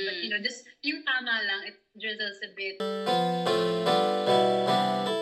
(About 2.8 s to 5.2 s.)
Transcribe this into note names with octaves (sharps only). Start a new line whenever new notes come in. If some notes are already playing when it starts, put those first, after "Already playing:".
Already playing: G3 A4
F3 B3 F4
A2 F3 A3 C4 F4
G3 B3 D4 F4 A4
B2 G3 B3 E4
C3 E3 G3 B3 D4
E4 A4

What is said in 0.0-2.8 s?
But you know, just yung tama lang, it drizzles a bit.